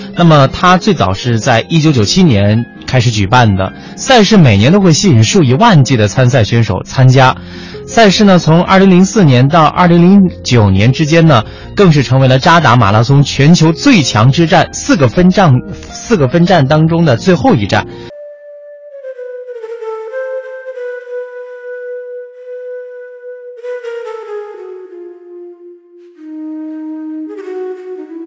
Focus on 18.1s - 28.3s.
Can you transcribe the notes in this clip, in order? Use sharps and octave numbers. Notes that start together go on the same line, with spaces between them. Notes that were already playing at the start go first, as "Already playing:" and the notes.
Already playing: D5
C#5
C5
B4
B4
A#4
A4
A#4
A4
C5
C5
C5
B4
C5
B4
B4
A#4
B4
A#4
A4
G#4
F#4
F4
D#4
G#4
G4
F#4
F#4
D#4
E4